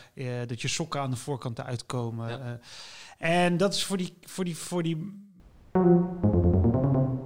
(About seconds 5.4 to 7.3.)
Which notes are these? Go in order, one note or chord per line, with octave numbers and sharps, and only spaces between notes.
F#3
F3
G#2
F2
F2
F#2
A#2
C3
C#3
C3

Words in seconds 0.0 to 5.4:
Eh, dat je sokken aan de voorkant eruit komen. Ja. Eh, en dat is voor die, voor die, voor die